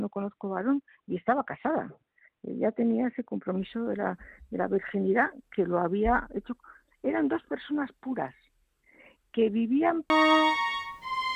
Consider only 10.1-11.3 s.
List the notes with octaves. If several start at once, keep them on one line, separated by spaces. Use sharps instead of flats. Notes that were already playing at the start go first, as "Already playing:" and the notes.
Already playing: D#4 A#5 C#6
C6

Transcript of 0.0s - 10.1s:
no conozco varón? Y estaba casada. Ella tenía ese compromiso de la, de la virginidad que lo había hecho. Eran dos personas puras que vivían